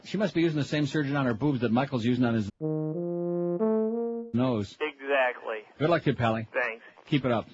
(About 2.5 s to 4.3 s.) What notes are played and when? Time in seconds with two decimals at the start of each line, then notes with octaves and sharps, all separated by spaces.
2.61 D#3
2.94 F3
3.60 A3
3.92 A#3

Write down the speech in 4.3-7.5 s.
nose. Exactly. Good luck to you, Pally. Thanks. Keep it up.